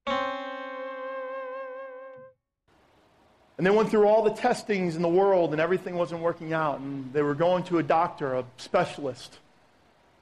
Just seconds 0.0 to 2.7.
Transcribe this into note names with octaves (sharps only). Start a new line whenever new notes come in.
C4 C#4 C5